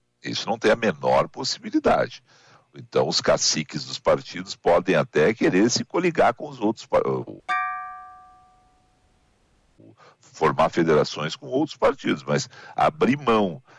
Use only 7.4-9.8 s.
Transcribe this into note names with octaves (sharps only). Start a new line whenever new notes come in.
F#5 D6 G6 G#6 A#6 D7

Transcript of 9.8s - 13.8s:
formar federações com outros partidos, mas abrir mão